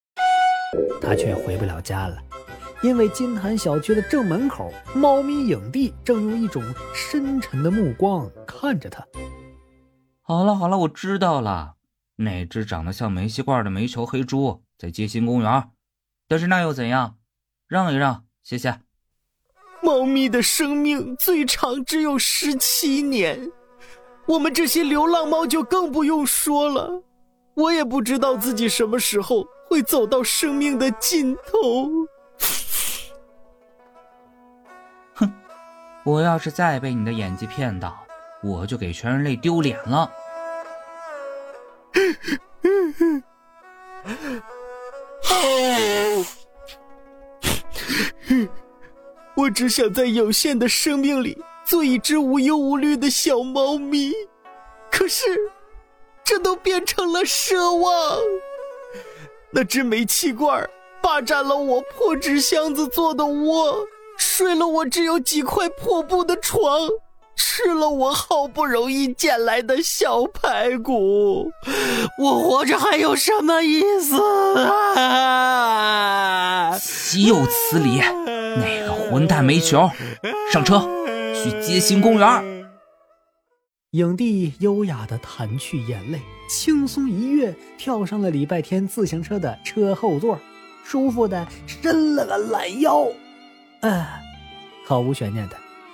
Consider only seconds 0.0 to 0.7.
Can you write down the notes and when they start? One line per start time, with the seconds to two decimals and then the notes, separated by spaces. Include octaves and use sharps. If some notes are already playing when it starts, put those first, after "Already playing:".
0.19 F#5